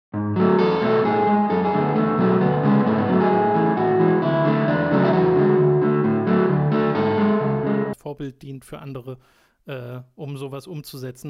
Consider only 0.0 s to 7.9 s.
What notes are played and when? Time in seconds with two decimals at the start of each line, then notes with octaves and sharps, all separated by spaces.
0.14 G#2
0.36 F#3 A3
0.59 E2 A4
0.82 B2 A3
1.05 A2 G#4
1.27 G#3
1.50 F#2 A4
1.65 G#4
1.73 D3 A3
1.80 B3
1.96 E2 A3
2.18 B2 F#3 A3
2.41 D2 B3
2.63 C#3 G#3
2.86 G#2 A3
2.98 B3
3.09 F#3 C#4
3.13 A3
3.21 G#4
3.31 A2
3.54 E3 A3
3.77 A2 F#4
4.00 E3 G#3
4.22 D2 E4
4.45 D3 A3
4.68 E2 D4
4.91 C#3 F#3 A3 D4
5.04 E4
5.13 E2 F#4
5.36 D3 G#3
5.59 D2
5.82 D3 A3
6.04 A2
6.27 F#3 A3
6.49 D2
6.72 D3 A3
6.95 G#2 A4
7.18 G#3
7.40 C#2
7.63 C#3 G#3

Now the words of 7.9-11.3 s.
Vorbild dient für andere äh, um sowas umzusetzen.